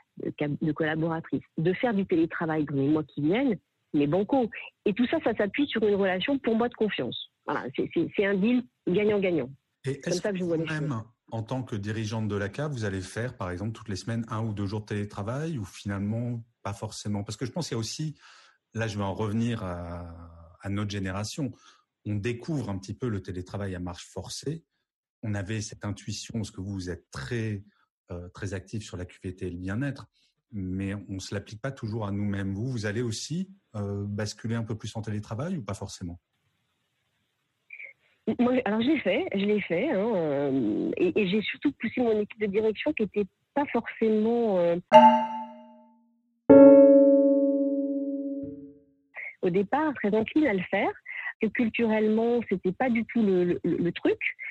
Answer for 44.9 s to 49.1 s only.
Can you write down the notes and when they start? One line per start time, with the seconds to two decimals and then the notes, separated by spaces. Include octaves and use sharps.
44.92 A#3 D#5 A5
46.50 C#4 D4 A4 C#5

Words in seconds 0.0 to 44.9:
de, collaboratrices, de faire du télétravail dans les mois qui viennent, mais banco. Et tout ça, ça s'appuie sur une relation pour moi de confiance. Voilà, c'est un deal gagnant-gagnant. Et est-ce que, vous même, en tant que dirigeante de la CAF, vous allez faire, par exemple, toutes les semaines un ou deux jours de télétravail ou finalement pas forcément Parce que je pense qu'il y a aussi, là je vais en revenir à, notre génération, on découvre un petit peu le télétravail à marche forcée. On avait cette intuition, parce que vous, vous êtes très, euh, très actif sur la QVT et le bien-être, mais on ne se l'applique pas toujours à nous-mêmes. Vous, vous allez aussi euh, basculer un peu plus en télétravail ou pas forcément? Moi, alors je l'ai fait, je l'ai fait, hein, euh, et, j'ai surtout poussé mon équipe de direction qui n'était pas forcément